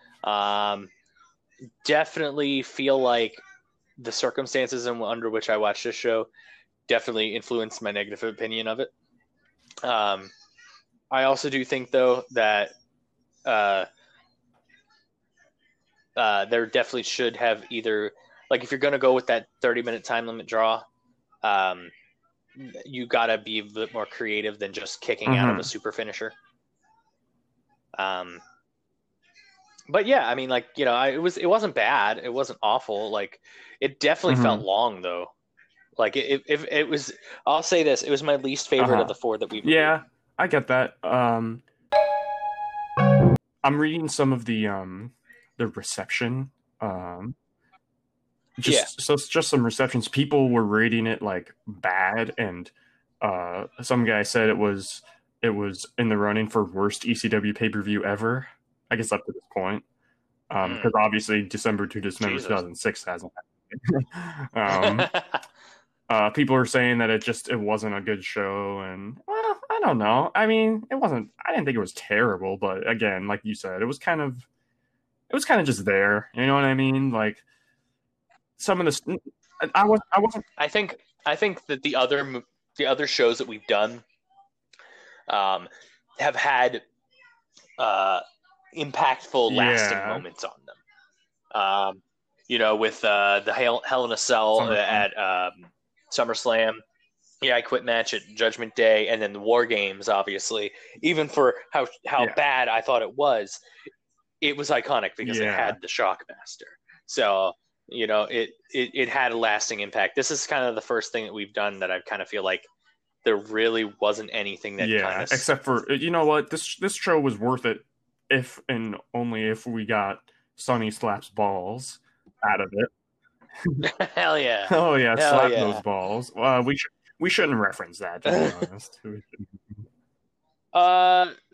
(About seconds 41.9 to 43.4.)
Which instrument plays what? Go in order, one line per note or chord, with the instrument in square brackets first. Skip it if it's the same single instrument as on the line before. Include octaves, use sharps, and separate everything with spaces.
[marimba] D5 D#5 [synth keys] G#5
[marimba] C#3 G3 [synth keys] C#5 G5
[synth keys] B1 F2